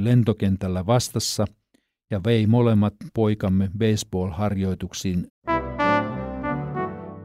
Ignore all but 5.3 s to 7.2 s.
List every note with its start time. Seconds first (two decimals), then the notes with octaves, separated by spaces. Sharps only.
5.46 C2 B2 G3 B3 E4
5.79 A2 F#3 A3 C4 D4
6.11 C2 C3 G3 C4
6.43 D2 D3 F#3 B3 D4
6.75 G2 E3 A3 F#4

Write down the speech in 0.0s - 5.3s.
lentokentällä vastassa– ja vei molemmat poikamme baseball-harjoituksiin